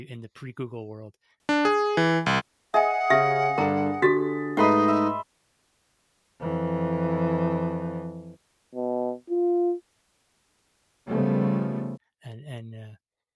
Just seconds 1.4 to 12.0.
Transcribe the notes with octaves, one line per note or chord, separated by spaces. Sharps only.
D4
G#4
E3
C2
G#4 D#5 E5 F#5 G#5
C#3 C#4 G4 E5 A#6
G2 D3 D4 A#4 A#5
D3 F#4 G4 A4 A6 B6
G#2 A3 D#4 B4 D#5 B5 C6
E5
F2 E3
B2
F4
C#3 F3 G3 A3 B3